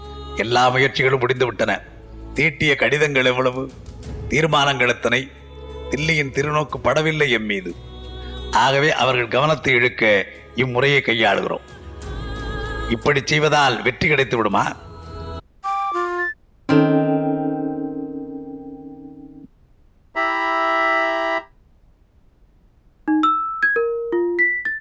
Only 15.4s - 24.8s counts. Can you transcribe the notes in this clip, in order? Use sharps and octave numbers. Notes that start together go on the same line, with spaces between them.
G5 D6
F4
A6
D#3 C4 C#4 D#4 A4
E4 G4 E5 A#5 B5
D#4
E6
G#6
A#4
F4
B6
A6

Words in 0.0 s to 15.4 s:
எல்லா முயற்சிகளும் முடிந்துவிட்டன. தீட்டிய கடிதங்கள் எவ்வளவு? தீர்மானங்கள் எத்தனை? தில்லியின் திருநோக்கு படவில்லை எம் மீது. ஆகவே அவர்கள் கவனத்தை இழுக்க இம்முறையை கையாளுகிறோம். இப்படி செய்வதால் வெற்றி கிடைத்து விடுமா?